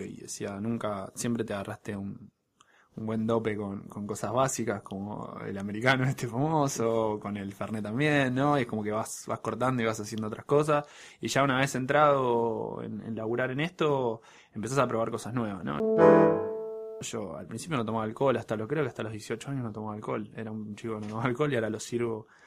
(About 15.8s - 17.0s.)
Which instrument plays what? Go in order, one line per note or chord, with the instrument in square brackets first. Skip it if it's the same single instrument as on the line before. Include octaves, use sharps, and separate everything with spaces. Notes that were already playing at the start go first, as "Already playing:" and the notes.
Already playing: [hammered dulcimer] A3
[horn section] G2 E3 G#3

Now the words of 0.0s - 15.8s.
y decía, nunca, siempre te agarraste un, un buen dope con, con cosas básicas como el americano este famoso, con el Fernet también, ¿no? Y es como que vas, vas cortando y vas haciendo otras cosas. Y ya una vez entrado en, en laburar en esto, empezás a probar cosas nuevas, ¿no?